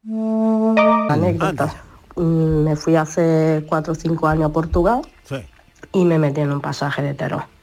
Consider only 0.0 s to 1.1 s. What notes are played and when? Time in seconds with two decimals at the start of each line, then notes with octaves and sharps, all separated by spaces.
0.05 A3
0.77 D#5 A#5 D6